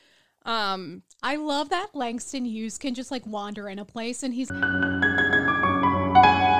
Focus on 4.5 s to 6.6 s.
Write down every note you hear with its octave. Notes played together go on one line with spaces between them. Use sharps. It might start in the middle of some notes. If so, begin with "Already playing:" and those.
Already playing: F#2 F#6
F#6
F#2
F#6
G#3 G#6
G#6
C#3 G#6
D6
F#2 C#6
B5
F#2
F#5
G#3 G#5